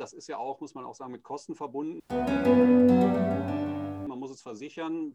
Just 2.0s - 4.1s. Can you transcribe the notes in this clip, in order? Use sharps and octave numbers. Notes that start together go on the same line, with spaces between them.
D2 B3
E3 C#4
G2 B3
G2
G2
F#3
G2 G3
G2 A3
D3 C#4
D3 D4
G2